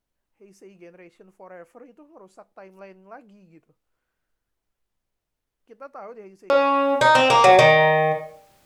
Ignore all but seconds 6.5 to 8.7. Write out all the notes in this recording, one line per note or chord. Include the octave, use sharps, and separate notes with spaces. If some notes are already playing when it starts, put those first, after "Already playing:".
Already playing: C#4
D#4
C4
A#3
F#3
D#3